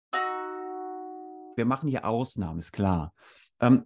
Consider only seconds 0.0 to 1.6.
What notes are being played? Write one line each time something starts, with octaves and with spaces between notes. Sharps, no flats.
D#4 F#4 E6